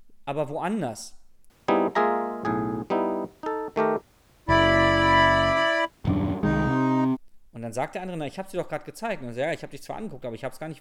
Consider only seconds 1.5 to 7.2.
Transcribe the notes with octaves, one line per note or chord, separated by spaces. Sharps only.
G3 B3 C4 D#4 E4 G#4
G#3 A#3 F4 G#4 E5 A#5
B1 A2 G#4
G3 B3 D#4 E4
D#4 A4
D#3 A3 G4 A#4
F#1 E4 D5 B5
D#1 F#2 D4
C2 D#3 G#3 D#4
C3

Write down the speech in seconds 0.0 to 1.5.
aber woanders.